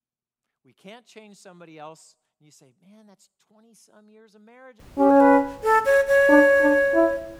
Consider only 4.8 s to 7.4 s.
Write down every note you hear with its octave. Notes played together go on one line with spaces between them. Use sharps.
C#4 G4
C#5
B4
A4
C#5
C#5
D4
D4
E4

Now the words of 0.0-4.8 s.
We can't change somebody else. And you say, man, that's 20 some years of marriage.